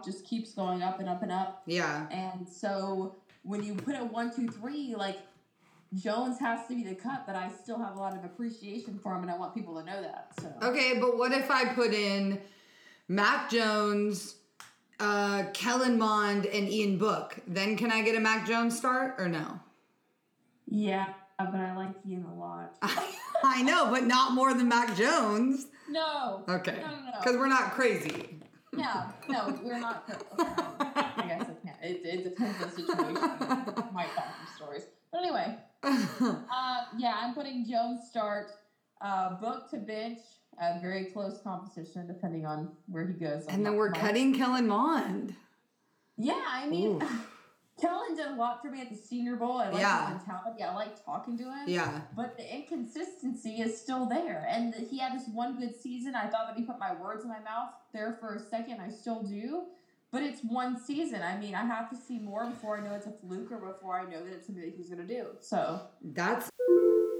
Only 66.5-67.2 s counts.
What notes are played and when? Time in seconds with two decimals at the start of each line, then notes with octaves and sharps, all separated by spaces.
66.59 B4
66.68 F4
66.77 A4